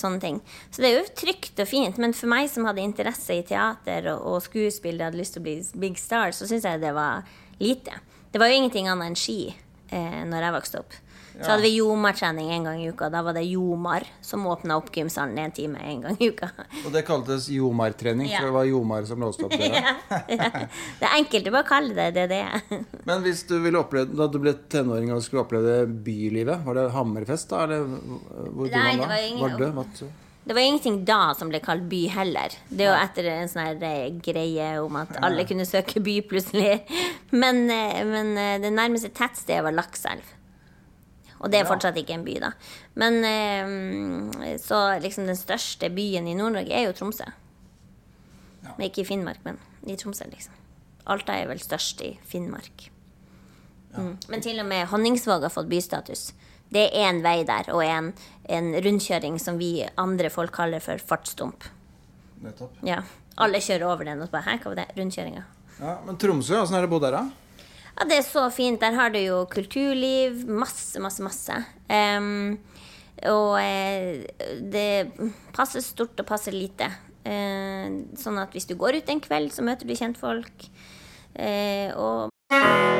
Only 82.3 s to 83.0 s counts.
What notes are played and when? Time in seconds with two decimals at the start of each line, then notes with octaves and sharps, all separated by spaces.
82.52 C#4
82.62 E2 B2 G#3 B3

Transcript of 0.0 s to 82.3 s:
sånne ting. Så det er jo trygt og fint, men for meg som hadde interesse i teater og, skuespill og hadde lyst til å bli big star, så syns jeg det var lite. Det var jo ingenting annet enn ski eh, når jeg vokste opp. Så hadde vi Jomar-trening en gang i uka. Da var det Jomar som åpna opp gymsalen en time en gang i uka. Og det kaltes jomartrening, for det var Jomar som låste opp døra. Det er enkelt å bare kalle det det det er. Men hvis du ville oppleve, da du ble tenåring og skulle oppleve bylivet, var det Hammerfest da? Eller hvor Nei, da? var ingen- Vardø? Vadsø? Det var ingenting da som ble kalt by heller. Det er jo etter en sånn eh, greie om at alle kunne søke by plutselig. Men, eh, men eh, det nærmeste tettstedet var Lakselv. Og det er fortsatt ikke en by, da. Men eh, så liksom den største byen i Nord-Norge er jo Tromsø. Men ikke i Finnmark, men i Tromsø, liksom. Alta er vel størst i Finnmark. Mm. Men til og med Honningsvåg har fått bystatus. Det er én vei der, og en, en rundkjøring som vi andre folk kaller for fartsdump. Nettopp. Ja. Alle kjører over den, og bare Hæ, hva var det? Rundkjøringa. Ja, men Tromsø, åssen er det å bo der, da? Ja, det er så fint. Der har du jo kulturliv. Masse, masse, masse. Um, og eh, det passer stort og passer lite. Eh, sånn at hvis du går ut en kveld, så møter du kjentfolk. Eh, og